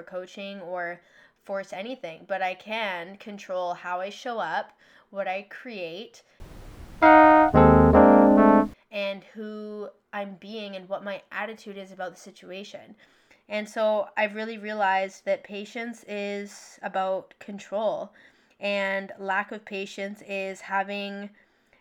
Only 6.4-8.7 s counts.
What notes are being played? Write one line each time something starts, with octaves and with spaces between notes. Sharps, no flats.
D#4 F5 F#5
D#2 G#3 C4 A4
G#3 A#3 C4 D4
A3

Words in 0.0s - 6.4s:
coaching or force anything, but I can control how I show up, what I create,